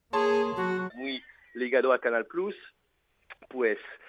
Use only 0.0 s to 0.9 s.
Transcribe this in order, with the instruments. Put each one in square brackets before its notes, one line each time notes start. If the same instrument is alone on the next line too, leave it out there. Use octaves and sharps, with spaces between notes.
[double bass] A#3 [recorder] G#4 [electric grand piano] C#5 A5 C6
[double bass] F#3 [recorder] F#4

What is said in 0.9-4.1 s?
muy ligado a Canal Plus, pues